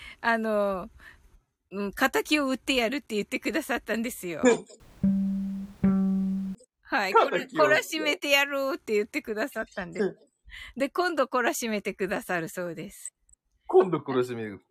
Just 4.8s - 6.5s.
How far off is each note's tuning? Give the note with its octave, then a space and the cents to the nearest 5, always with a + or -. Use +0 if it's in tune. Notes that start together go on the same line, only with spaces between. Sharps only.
G3 -10
G3 -35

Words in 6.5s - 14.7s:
はい。これ、懲らしめてやろうって言ってくださったんです。で、今度懲らしめてくださるそうです。今度殺してみるか。